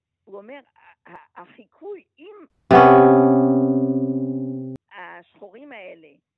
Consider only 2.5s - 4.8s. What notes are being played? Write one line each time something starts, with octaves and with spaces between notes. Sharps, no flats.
C3 B3 C#4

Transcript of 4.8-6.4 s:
השחורים האלה